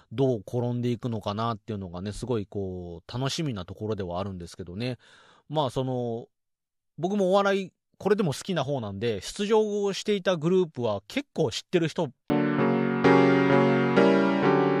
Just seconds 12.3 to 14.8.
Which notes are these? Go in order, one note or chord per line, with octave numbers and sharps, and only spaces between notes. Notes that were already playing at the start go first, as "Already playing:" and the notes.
Already playing: D3 F#3 A#3 D4
C#3 F#3 A#3
C#3 F#3 C#4 G4 A#4
C#3 F#3 A#3
G3 C#4 E4 A#4
D3 F#3 C#4 G4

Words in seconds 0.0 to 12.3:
どう転んでいくのかなっていうのがね、すごいこう、楽しみなところではあるんですけどね。まあその、僕もお笑い、これでも好きな方なんで、出場をしていたグループは結構知ってる人